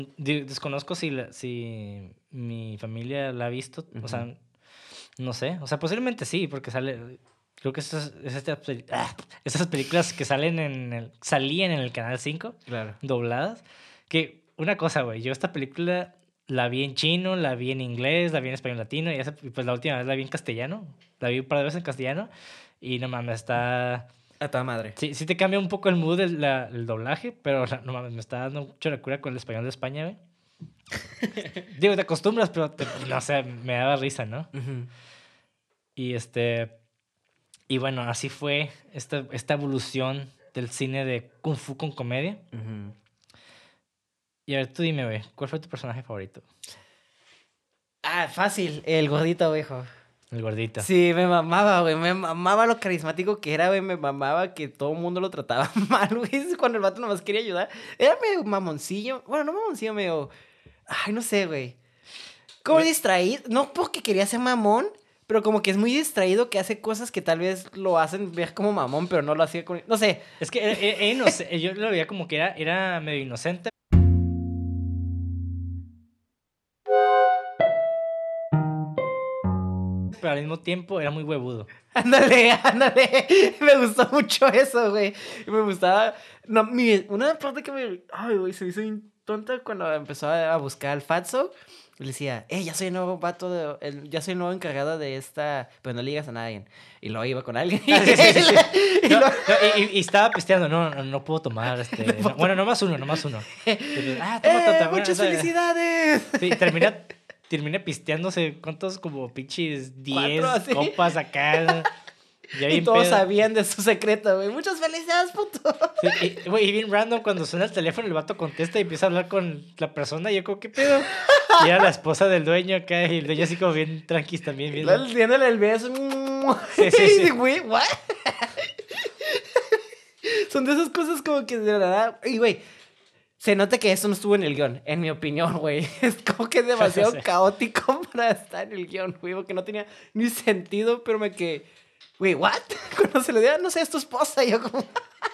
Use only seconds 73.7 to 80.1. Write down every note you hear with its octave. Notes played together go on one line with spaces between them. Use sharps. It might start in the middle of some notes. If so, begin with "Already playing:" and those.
F2 A#3
G#4 C5 F#5
E5
D#3
C5
F#2